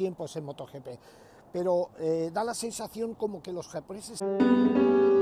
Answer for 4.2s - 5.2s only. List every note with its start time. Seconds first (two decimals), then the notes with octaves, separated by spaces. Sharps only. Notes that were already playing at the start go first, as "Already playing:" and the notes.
Already playing: G3
4.40 B3
4.65 B3
4.74 C#4 G4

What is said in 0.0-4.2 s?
tiempos en MotoGP, pero eh, da la sensación como que los japoneses